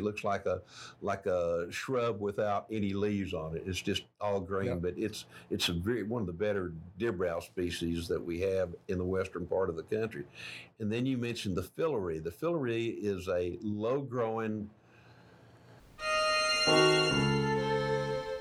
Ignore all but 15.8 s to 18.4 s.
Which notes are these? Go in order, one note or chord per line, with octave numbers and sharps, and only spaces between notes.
D#5 F6 C7
D#3 C4 F#4 A4
C#2 A4
C5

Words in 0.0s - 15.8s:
It looks like a like a shrub without any leaves on it. It's just all green, yep. but it's it's a very one of the better deer species that we have in the western part of the country. And then you mentioned the filaree. The filaree is a low growing